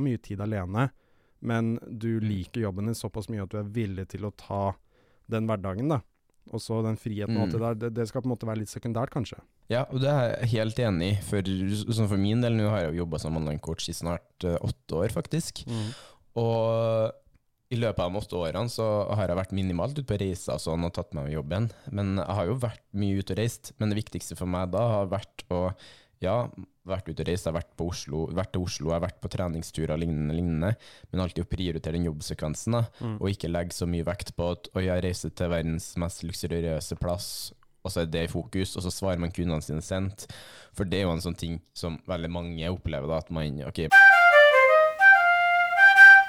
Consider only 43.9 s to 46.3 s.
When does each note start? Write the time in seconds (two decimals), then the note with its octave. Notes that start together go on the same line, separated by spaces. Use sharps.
43.92 G5
44.12 F5
44.32 D5
44.52 C5
44.68 D#5
44.99 G5
45.14 F5
45.76 G5
45.96 G5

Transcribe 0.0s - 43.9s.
mye tid alene, men du liker jobben din såpass mye at du er villig til å ta den hverdagen, da. Og så den friheten og alt det Mm. der, det, det skal på en måte være litt sekundært, kanskje. Ja, og det er jeg helt enig i. For, for min del, nå har jeg jo jobba som online-coach i snart uh, åtte år, faktisk. Og i løpet av de åtte årene så har jeg vært minimalt ute på reiser og sånn og tatt meg med jobben. Men jeg har jo vært mye ute og reist. Men det viktigste for meg da har vært å ja, vært ute og reist, jeg har vært, på Oslo, vært til Oslo, jeg har vært på treningsturer og lignende, lignende, men alltid å prioritere den jobbsekvensen, da, og ikke legge så mye vekt på at oi, jeg reiser til verdens mest luksuriøse plass, og så er det i fokus, og så svarer man kundene sine sendt. For det er jo en sånn ting som veldig mange opplever, da, at man, okay,